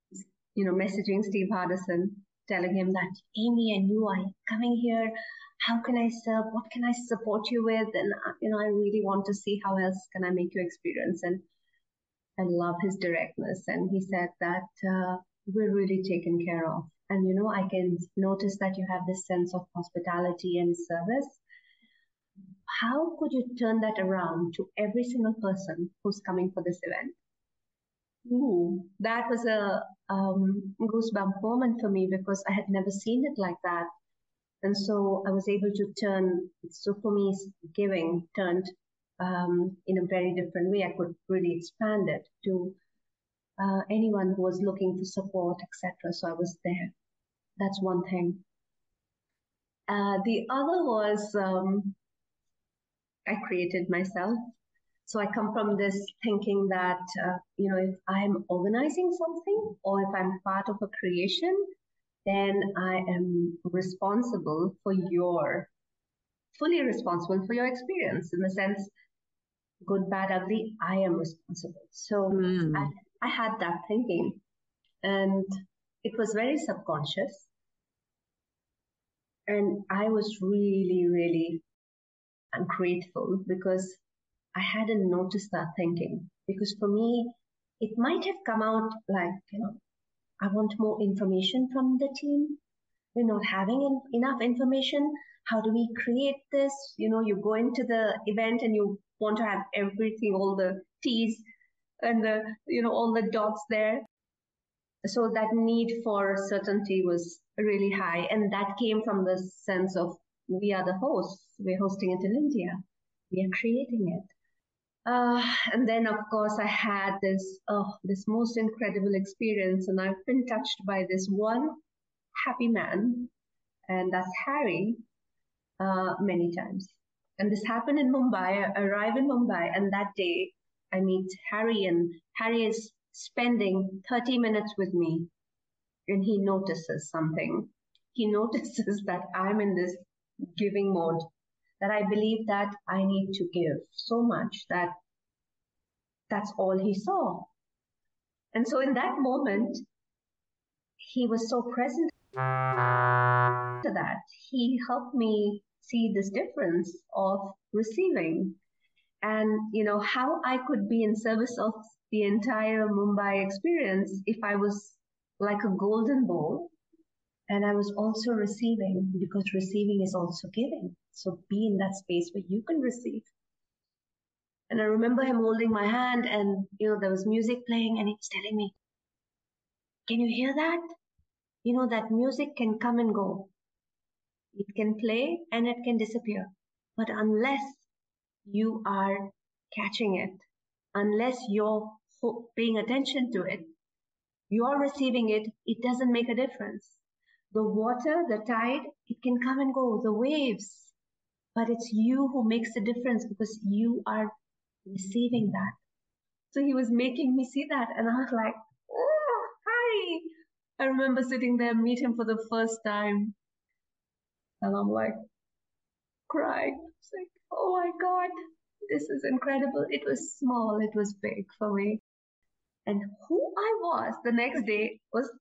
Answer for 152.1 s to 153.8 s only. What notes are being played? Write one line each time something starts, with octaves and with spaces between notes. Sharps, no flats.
C3
B2